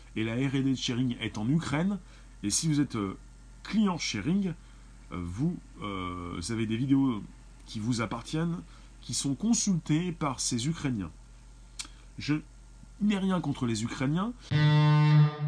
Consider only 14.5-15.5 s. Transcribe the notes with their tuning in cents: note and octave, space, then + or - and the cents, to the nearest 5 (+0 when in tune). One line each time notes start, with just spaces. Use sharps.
D3 +40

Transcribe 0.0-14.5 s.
Et la RD de Sharing est en Ukraine. Et si vous êtes euh, client chez Ring, euh, vous, avez des vidéos qui vous appartiennent, sont consultées par ces Ukrainiens. Je n'ai rien contre les Ukrainiens,